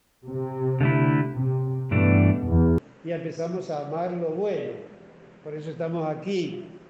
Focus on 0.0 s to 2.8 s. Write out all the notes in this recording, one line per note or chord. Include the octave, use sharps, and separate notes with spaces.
C3
D3 A3 E4
C3
G2 B2 E3 A3 D4
E2